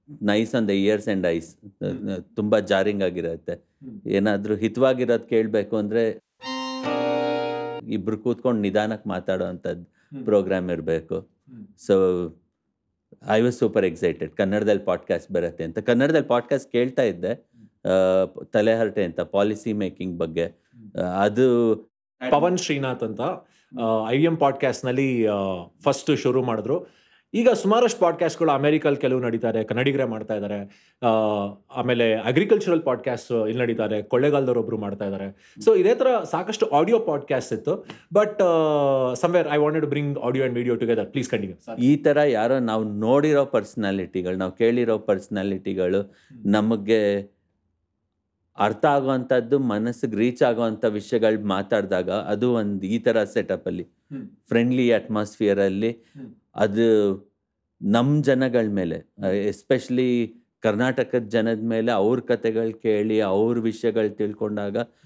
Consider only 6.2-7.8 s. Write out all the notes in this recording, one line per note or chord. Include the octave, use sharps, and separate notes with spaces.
C4 A#5 C6
B2 D4 G#4 A#4 F#5